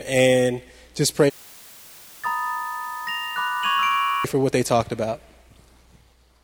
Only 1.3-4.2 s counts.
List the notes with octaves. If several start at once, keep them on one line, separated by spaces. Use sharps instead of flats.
A#5 B5 D#6 A6
A#6 F7
B5 D6 F#6
C#6 D6 G#6 D#7 F7 F#7
E6 D7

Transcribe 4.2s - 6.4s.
for what they talked about.